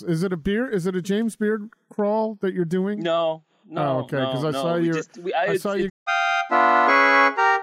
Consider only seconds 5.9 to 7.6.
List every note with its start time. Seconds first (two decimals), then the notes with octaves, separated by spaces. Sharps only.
6.08 F5 G5 D#6
6.51 B3 D4 F4 E5
6.87 C#4 G#4 B4 E5 C#6
7.37 G4 A#4 A#5